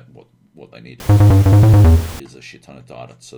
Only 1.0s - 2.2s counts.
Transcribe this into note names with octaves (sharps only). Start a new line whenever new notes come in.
G#2
G#2
G2
G2
G#2
A2
G#2
E2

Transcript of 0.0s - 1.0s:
that what what they need